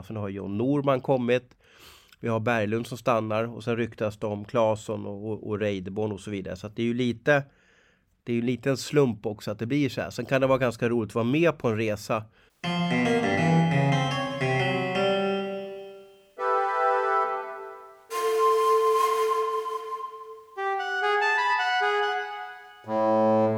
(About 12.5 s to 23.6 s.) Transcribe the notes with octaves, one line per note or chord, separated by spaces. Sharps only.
F3
B2
A#3
G2
E3
C#3
C4
C#5
C3
F#3
G3
G4 A4 B4 E5
A4 C6
G4
F#5
G#4
A5
B5
F#5
G#4
F#5
A2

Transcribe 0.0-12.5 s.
Sen har John Norman kommit. Vi har Berglund som stannar och sen ryktas det om Claesson och, och, och Reideborn och så vidare. Så det är ju lite det är ju lite en slump också att det blir så här. Sen kan det vara ganska roligt att vara med på en resa.